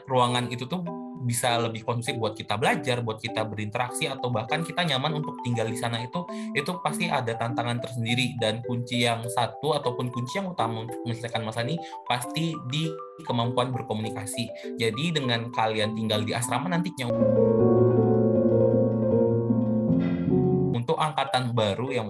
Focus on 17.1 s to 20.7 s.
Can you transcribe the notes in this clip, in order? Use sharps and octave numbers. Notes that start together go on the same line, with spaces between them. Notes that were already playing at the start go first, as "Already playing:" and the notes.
Already playing: A#2 C#5
A3 C5
A#4
A4
A#2 F#4
F#4
F#4
A3 A4
A#2 C5
A#4
C5
A3
C5
A#2 A#4
A3
F2
C#3 F#3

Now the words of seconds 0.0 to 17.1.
ruangan itu tuh bisa lebih kondusif buat kita belajar, buat kita berinteraksi atau bahkan kita nyaman untuk tinggal di sana itu itu pasti ada tantangan tersendiri dan kunci yang satu ataupun kunci yang utama untuk menyelesaikan masalah ini pasti di kemampuan berkomunikasi. Jadi dengan kalian tinggal di asrama nantinya